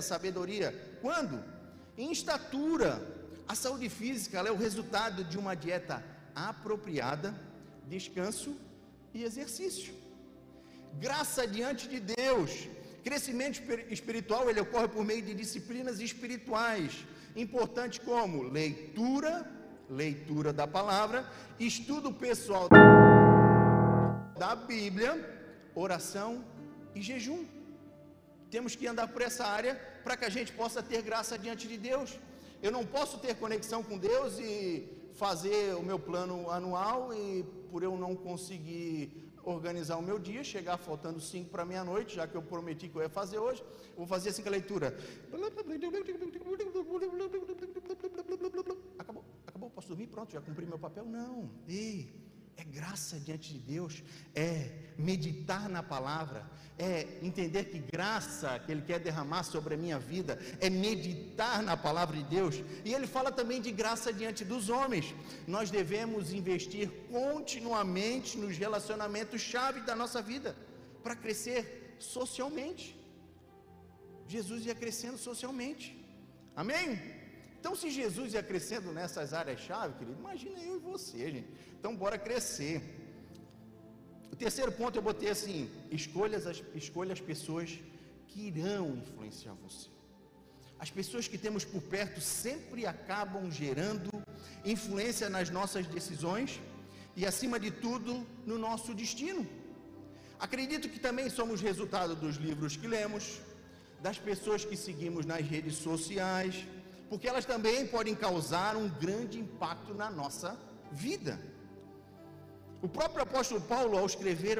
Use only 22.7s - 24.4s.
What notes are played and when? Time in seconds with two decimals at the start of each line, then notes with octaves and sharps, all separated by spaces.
22.71 D#1 B2 G#3 F6 A6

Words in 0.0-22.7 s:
sabedoria? Quando? Em estatura. A saúde física é o resultado de uma dieta apropriada, descanso e exercício. Graça diante de Deus. Crescimento espiritual ele ocorre por meio de disciplinas espirituais, importantes como leitura, leitura da palavra, estudo pessoal